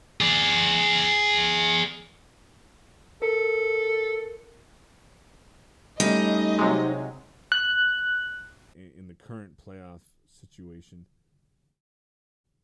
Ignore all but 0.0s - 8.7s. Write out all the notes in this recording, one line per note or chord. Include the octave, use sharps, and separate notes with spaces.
G#4 D5
A4 A#4
G3 A3 C#4 D#4 D#5
C3 F#3 G#3
F#6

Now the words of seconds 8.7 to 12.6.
in the current playoff situation